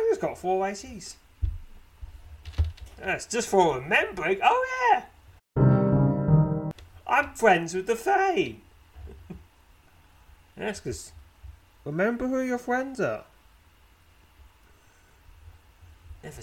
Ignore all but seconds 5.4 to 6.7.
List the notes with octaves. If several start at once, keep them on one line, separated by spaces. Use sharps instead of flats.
C3 D#3 G3 C4
C#3
D#3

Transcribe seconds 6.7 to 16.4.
I'm friends with the Thane. yes, because remember who your friends are. Never